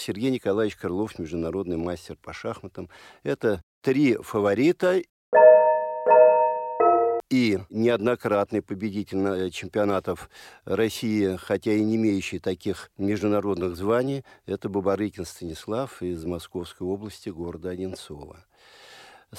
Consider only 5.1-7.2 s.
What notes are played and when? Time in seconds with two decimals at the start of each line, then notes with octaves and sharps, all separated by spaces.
5.33 B4 D#5 A#5
6.06 B4 D#5 A#5
6.80 F4 A#4 F5